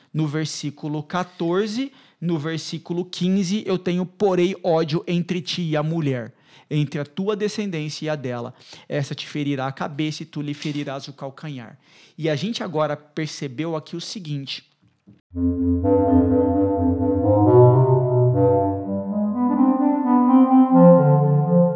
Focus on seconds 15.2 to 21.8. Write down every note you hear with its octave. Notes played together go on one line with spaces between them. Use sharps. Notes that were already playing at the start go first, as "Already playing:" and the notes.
F2
F2
G2
F2
G2
G2
F2
G2
G#2
B2
C3
B2
G2
G3
G#3
B3
D4
C4
D4
B3
C4
C4
F3
D3
D3
F3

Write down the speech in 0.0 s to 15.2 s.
No versículo 14, no versículo 15, eu tenho porém ódio entre ti e a mulher, entre a tua descendência e a dela. Essa te ferirá a cabeça e tu lhe ferirás o calcanhar. E a gente agora percebeu aqui o seguinte: